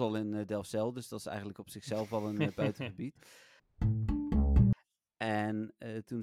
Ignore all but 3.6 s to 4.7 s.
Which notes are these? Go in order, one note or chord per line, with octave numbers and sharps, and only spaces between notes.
A2
D4
C#2
A#2 G3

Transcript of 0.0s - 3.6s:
al in Delfzijl, dus dat is eigenlijk op zichzelf al een buitengebied.